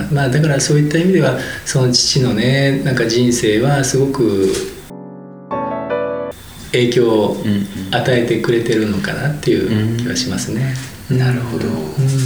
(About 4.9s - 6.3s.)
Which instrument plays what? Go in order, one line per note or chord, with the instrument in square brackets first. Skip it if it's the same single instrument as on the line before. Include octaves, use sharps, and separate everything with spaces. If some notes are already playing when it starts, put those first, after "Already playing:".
Already playing: [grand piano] C#3 F#3 B3 D4
E2 B2 A3 C#4 A5 C#6
C#5 E5
B4 D5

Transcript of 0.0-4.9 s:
が、まあ、だからそういった意味ではその父のねなんか人生はすごく